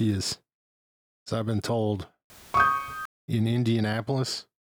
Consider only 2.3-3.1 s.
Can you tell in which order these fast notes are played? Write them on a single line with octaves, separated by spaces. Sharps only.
C#6 D#6 G6